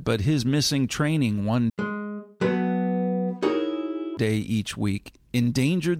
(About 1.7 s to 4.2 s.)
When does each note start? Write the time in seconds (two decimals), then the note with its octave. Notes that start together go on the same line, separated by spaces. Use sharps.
1.79 G#3
2.41 F#3 A3 B3 B4
3.42 D#4 E4 F#4 G#4 A#4 C#5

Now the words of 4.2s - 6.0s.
day each week endangered